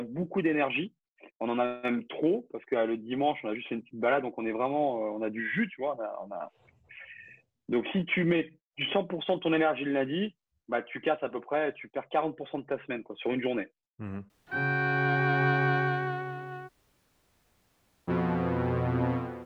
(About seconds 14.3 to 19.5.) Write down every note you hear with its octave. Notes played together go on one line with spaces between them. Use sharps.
C#3 F#4 G5
F2 B2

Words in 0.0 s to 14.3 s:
beaucoup d'énergie, on en a même trop, parce que le dimanche, on a juste fait une petite balade, donc on est vraiment, on a du jus, tu vois. Donc si tu mets du 100% de ton énergie le lundi, bah, tu casses à peu près, tu perds 40% de ta semaine, quoi, sur une journée. Mmh.